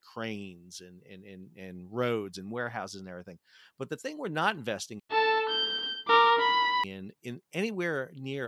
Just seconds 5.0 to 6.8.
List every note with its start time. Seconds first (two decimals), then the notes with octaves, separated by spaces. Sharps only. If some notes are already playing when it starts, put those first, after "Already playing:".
5.12 A4 A5
5.49 G6
6.08 A#4 D6
6.39 B5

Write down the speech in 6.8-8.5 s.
in in anywhere near